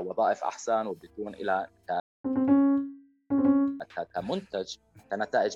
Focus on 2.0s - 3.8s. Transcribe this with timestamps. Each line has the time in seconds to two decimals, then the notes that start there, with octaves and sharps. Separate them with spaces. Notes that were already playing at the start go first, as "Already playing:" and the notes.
2.24 C4
2.36 C4
2.48 C#4
3.30 C#4
3.38 C4
3.45 C#4